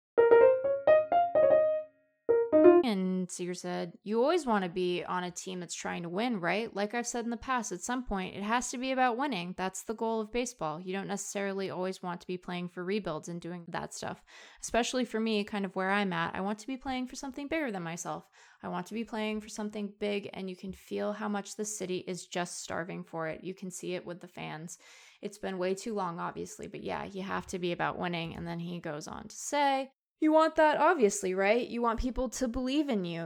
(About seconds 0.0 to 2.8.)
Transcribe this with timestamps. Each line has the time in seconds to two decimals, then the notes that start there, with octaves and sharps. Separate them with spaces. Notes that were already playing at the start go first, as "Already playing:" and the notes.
0.18 A#4
0.31 A#4
0.41 C5
0.64 C#5
0.87 D#5
1.12 F5
1.35 D#5
1.43 C#5
1.50 D#5
2.29 A#4
2.52 D#4
2.64 F4